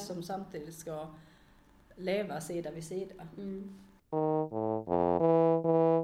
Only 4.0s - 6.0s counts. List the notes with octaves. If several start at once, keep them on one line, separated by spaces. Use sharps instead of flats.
D#3
A2
F2
E3
E3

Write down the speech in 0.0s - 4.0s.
som samtidigt ska leva sida vid sida. Mm.